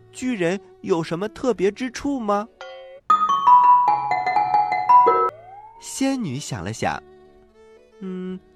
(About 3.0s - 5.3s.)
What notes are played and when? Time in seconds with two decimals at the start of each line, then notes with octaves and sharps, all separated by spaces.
3.10 D#6
3.29 C#6
3.47 B5
3.64 B5
3.88 G#5
4.11 F#5
4.27 F#5
4.36 G#5
4.54 G#5
4.72 F#5
4.89 B5
5.06 F#4 A#4 C#5